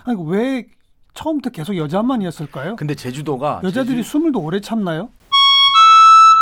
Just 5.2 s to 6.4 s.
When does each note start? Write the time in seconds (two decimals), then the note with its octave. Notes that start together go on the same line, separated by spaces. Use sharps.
5.32 C#6
5.74 E6